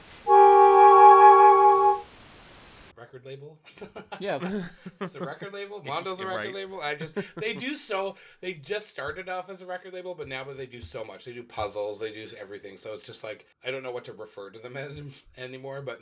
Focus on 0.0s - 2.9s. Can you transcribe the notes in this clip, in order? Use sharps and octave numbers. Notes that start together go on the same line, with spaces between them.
G4 A#4 G#5 C#6